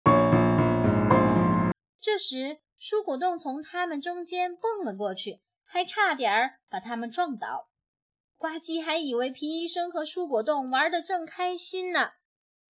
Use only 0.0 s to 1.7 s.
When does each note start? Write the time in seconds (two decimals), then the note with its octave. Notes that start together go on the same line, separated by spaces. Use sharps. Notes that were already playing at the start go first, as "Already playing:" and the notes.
0.06 A#1 C#5 C#6
0.32 A#1
0.58 A#1
0.84 G#2
1.10 A#1 C5 C6
1.36 F3